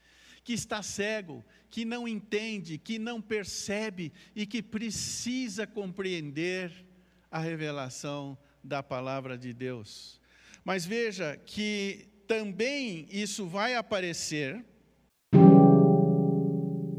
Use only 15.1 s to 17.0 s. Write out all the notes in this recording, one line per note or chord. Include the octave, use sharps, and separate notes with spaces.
C#3 E3 F#3 G3 G4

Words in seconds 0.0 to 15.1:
que está cego, que não entende, que não percebe e que precisa compreender a revelação da palavra de Deus. Mas veja que também isso vai aparecer